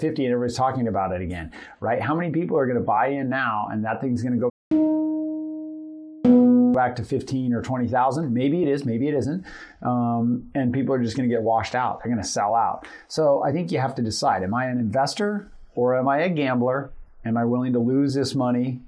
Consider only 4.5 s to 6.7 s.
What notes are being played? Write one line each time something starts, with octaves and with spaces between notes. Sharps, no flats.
D#4
B3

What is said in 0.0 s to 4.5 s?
50 and everybody's talking about it again, right? How many people are going to buy in now and that thing's going to go